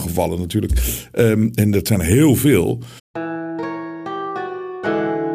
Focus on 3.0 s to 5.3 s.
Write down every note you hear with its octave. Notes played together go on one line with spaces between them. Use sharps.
E3
A#4 C#5
G4
F#4 D5
D3 E3 G#3 F#5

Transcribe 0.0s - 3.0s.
gevallen natuurlijk. Ehm, en dat zijn heel veel.